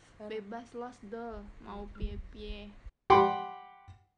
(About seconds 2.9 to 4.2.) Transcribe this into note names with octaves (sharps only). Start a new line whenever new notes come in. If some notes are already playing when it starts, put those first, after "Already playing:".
G4 F#5 G5 B5 C6 D6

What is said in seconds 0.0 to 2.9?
bebas los deh mau piye-piye